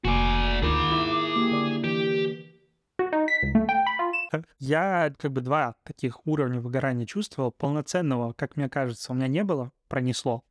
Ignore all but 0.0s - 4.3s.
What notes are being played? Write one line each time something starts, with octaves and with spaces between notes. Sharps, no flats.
F1 A#3 F#4 D5 G#5
D2 D#3 F4 G#4 A#4 B5 D6
E4
A#3 G4
D3 D5
E3 G4
F#4
D#4
B6
C#2
A3
G5
B5
F4
E7